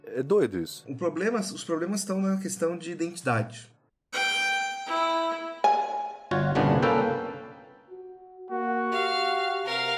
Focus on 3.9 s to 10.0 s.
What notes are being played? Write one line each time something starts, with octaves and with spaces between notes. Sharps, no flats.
G5
E4
G#5
G1 F4 F#4 C#5
G1 C2 A#2 C#3 B3 D4
A#3 C#4 A4 B4 G5
F#4
A#3 F#4
G4 F5
C3 A#4 F5